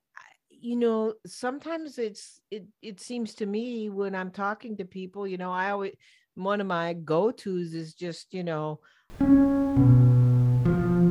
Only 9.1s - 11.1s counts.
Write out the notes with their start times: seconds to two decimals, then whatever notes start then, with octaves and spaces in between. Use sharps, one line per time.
9.21 C#4
9.76 B2
10.65 F3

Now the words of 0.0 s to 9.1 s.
you know sometimes it's it it seems to me when i'm talking to people you know i always one of my go-to's is just you know